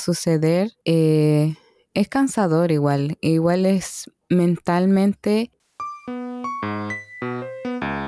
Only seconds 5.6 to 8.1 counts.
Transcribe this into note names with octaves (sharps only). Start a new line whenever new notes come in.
D6
B3
C#6
G#2
B6
B2
C5
B3
C#2